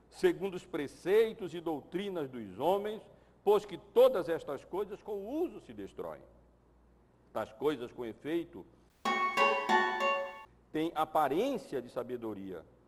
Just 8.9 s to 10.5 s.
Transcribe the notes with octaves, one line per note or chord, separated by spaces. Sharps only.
F#4 C#6
A4 C#5 B5
F#4 A5
C#5